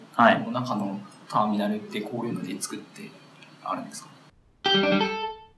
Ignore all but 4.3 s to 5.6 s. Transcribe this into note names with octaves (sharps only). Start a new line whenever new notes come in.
G4
G3
D4
G3
A4